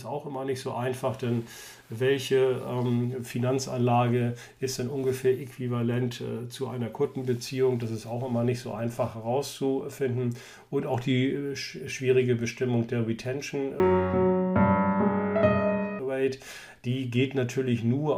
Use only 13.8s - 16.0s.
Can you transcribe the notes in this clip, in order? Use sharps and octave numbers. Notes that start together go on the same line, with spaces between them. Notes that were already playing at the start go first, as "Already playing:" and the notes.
Already playing: F#2 F#3
F#3
G2
G#3
E5
G2 D#5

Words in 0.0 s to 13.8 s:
auch immer nicht so einfach, denn welche ähm, Finanzanlage ist denn ungefähr äquivalent äh, zu einer Kundenbeziehung? Das ist auch immer nicht so einfach herauszufinden. Und auch die äh, schwierige Bestimmung der Retention